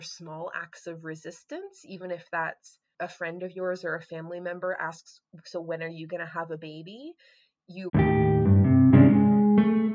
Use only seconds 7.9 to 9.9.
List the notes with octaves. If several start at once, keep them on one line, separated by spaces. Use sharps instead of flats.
D#2 A2 G4
G2
C3
G2 C3 D#3 G#3 C#4 D4
G#3
A3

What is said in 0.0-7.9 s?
small acts of resistance, even if that's a friend of yours or a family member asks, So when are you going to have a baby? you